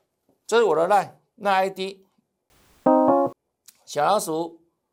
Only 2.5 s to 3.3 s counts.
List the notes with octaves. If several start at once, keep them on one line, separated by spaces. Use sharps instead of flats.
C4 D#4
C#4 F4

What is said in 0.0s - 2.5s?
这是我的赖那 ID